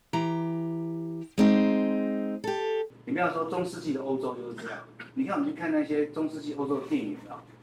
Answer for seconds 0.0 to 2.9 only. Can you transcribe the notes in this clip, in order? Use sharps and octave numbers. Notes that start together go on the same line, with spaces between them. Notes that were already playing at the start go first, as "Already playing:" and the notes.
E3 G4 A#5
G#3 C4 D#4
G4 A4